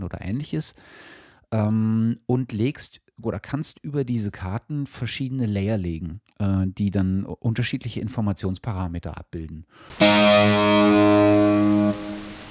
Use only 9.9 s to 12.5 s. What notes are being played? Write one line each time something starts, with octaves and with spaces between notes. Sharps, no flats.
G#3 D#4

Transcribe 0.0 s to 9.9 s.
oder ähnliches ähm, und legst oder kannst über diese Karten verschiedene Layer legen, äh, die dann unterschiedliche Informationsparameter abbilden.